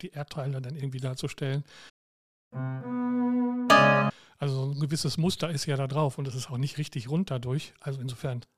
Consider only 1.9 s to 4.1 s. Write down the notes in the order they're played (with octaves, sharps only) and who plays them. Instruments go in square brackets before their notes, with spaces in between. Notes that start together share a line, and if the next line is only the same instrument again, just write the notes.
[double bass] C3
B3
[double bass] C#3 G#3 [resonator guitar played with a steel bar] C#4 D5 D#5